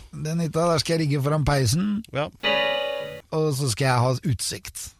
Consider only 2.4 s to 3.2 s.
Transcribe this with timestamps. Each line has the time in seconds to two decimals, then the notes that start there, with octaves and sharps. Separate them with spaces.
2.44 C#4 G#4 B4 D5 A#5 B5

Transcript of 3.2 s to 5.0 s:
og så skal jeg ha utsikt.